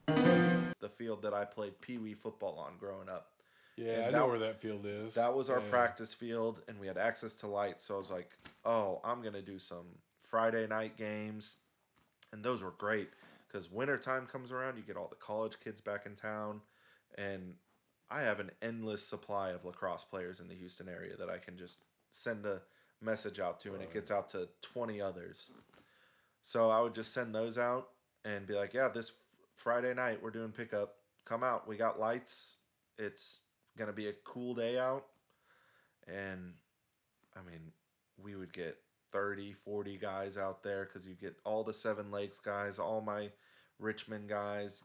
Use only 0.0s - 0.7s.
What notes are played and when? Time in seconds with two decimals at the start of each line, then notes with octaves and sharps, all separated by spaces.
0.08 D#3
0.16 B3
0.25 F3